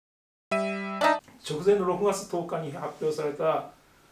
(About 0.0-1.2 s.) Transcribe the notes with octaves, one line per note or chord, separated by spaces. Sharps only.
G3 E5 D#7
D4 D#4 D5 E5 A5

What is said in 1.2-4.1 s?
直前の6月10日に発表された